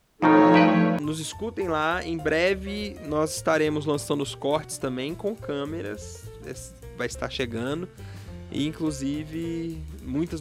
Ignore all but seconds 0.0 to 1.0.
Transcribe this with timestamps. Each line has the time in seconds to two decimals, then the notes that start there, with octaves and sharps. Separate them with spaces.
0.22 F2 B2 D#3 F3 A3 D#4 C#5
0.54 G2 G4 B4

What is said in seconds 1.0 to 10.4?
nos escutem lá. Em breve nós estaremos lançando os cortes também com câmeras. Vai estar chegando. E, inclusive, muitas